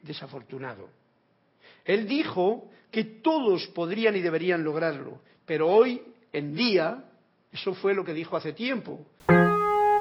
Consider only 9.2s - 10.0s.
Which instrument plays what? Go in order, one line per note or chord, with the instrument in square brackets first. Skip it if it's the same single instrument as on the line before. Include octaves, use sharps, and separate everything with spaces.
[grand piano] F3 [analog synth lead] G#4